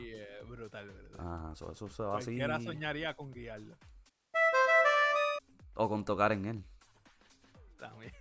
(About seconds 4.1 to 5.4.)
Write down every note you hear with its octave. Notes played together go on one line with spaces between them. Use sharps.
E5
C5
E5
D5
D#6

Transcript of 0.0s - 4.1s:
Y, eh, brutal, brutal. Ah, so- eso se va así. Soñaría con guiarlo.